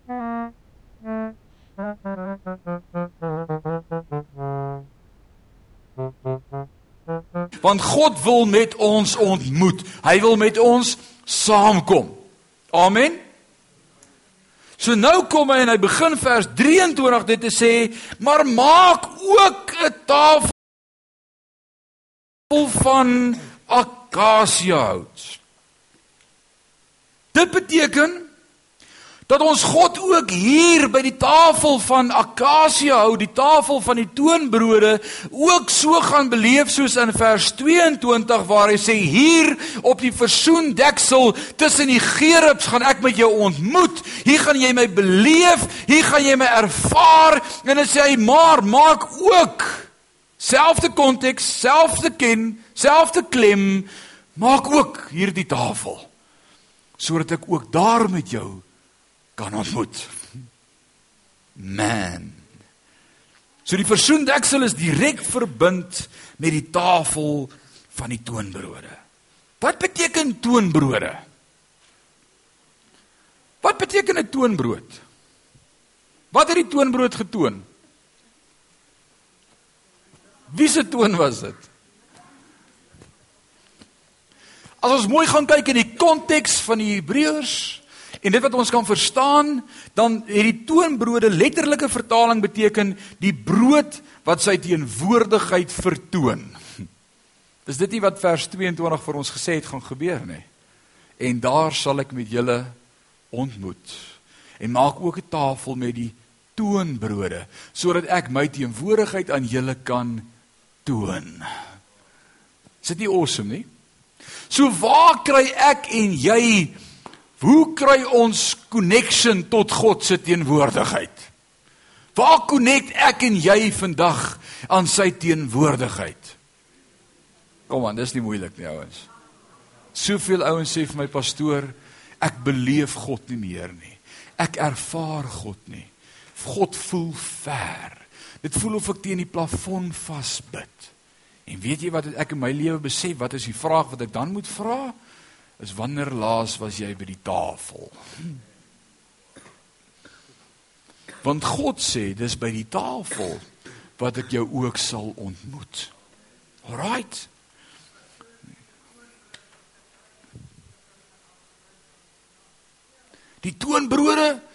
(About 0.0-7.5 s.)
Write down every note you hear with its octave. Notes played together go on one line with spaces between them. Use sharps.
B3
A#3
A3
G3
G#3
G3
F#3
G3
F#3
F3
F3
E3
D#3
E3
D#3
D#3
E3
E3
D3
C#3
C3
C3
C#3
E3
F3